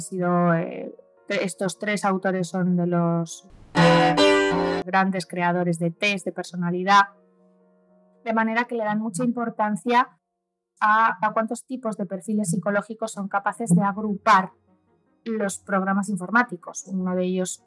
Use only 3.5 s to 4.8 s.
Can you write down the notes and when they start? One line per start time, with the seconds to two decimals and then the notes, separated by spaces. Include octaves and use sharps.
3.75 D3 E3 B3
4.17 D4 G4 B4
4.51 F2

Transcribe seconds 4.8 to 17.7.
grandes creadores de test de personalidad, de manera que le dan mucha importancia a, cuántos tipos de perfiles psicológicos son capaces de agrupar los programas informáticos. Uno de ellos